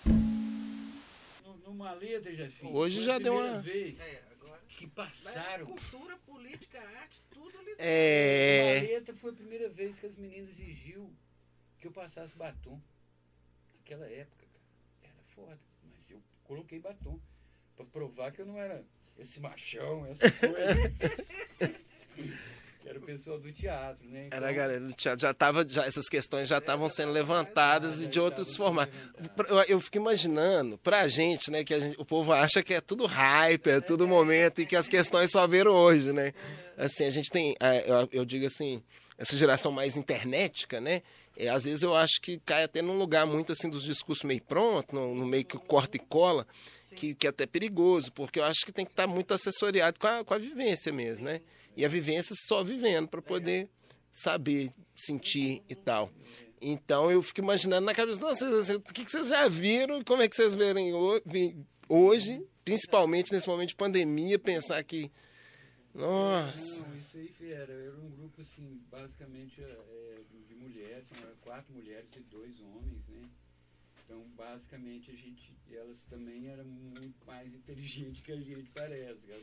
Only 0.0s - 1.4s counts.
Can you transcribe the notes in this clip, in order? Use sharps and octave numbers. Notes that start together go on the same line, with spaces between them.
A3 C#4